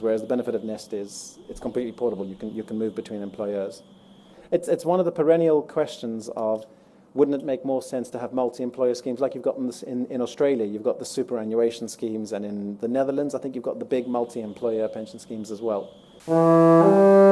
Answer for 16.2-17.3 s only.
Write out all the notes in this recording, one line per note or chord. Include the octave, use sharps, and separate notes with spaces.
E3
G3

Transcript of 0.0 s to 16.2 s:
Whereas the benefit of Nest is it's completely portable. You can, you can move between employers. It's, it's one of the perennial questions of wouldn't it make more sense to have multi-employer schemes like you've got in, in, Australia? You've got the superannuation schemes, and in the Netherlands, I think you've got the big multi-employer pension schemes as well.